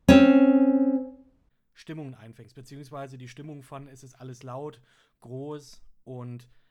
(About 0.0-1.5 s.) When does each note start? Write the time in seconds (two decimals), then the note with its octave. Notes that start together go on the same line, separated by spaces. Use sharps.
0.08 C4 C#4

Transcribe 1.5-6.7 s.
Stimmungen einfängst, beziehungsweise die Stimmung von es ist alles laut, groß und